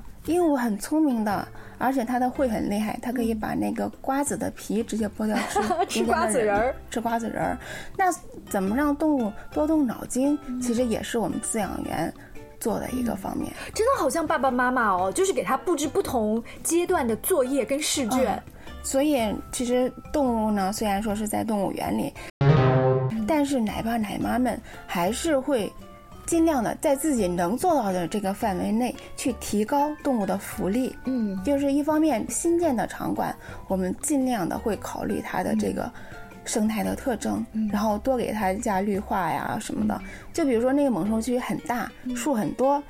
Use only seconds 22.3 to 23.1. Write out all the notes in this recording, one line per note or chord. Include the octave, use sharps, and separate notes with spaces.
C#3
D#3
C3